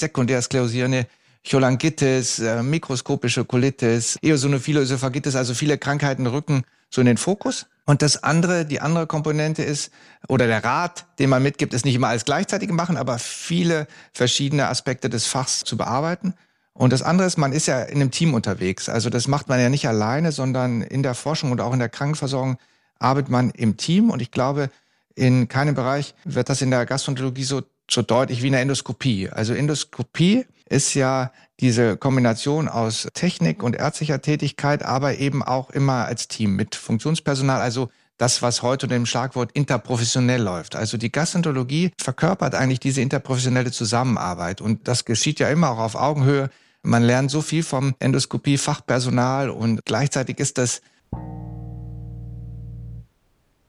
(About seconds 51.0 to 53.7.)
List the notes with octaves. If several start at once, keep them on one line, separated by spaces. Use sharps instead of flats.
A#1 D#3